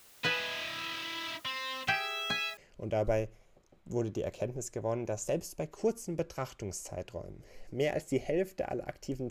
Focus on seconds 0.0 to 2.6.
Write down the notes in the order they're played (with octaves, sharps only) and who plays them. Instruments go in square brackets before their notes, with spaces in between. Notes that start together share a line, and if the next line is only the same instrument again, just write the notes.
[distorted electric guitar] E4 D#5 [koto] B4 G#5 A5
[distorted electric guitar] C4
[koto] G4 G#4 G5 [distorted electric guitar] E5
[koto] G#5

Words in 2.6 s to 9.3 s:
und dabei wurde die Erkenntnis gewonnen, dass selbst bei kurzen Betrachtungszeiträumen mehr als die Hälfte aller aktiven